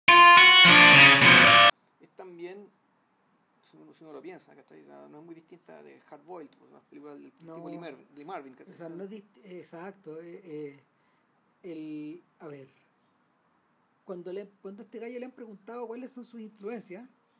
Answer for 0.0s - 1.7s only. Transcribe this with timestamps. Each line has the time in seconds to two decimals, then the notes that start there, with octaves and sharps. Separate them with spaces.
0.09 F4
0.37 F#4
0.65 F3 D4
0.93 C#3
1.22 B2 F3
1.45 D5 F5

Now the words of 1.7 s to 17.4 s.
es también, si uno, si uno lo piensa, ¿cachai? No es muy distinta de Hard Boiled, pues, una película del No. tipo Lee Marvin, Lee Marvin, ¿cachai? O sea, no es exacto. eh, eh, el, a ver, cuando, le, cuando a este gallo le han preguntado cuáles son sus influencias,